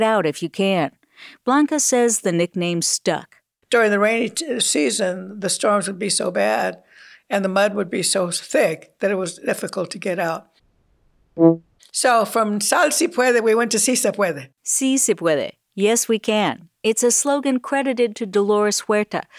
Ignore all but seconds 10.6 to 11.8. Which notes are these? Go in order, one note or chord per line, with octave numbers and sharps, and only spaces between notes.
E3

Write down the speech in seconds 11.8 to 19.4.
So from Sal si puede, we went to Si se puede. Si se puede. Yes, we can. It's a slogan credited to Dolores Huerta,